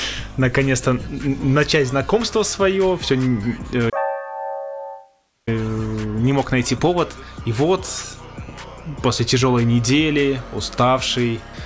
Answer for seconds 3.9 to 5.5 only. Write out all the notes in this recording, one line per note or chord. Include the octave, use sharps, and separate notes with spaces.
C#5 D#5 G5 A5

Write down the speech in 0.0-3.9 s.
наконец-то начать знакомство свое, все э,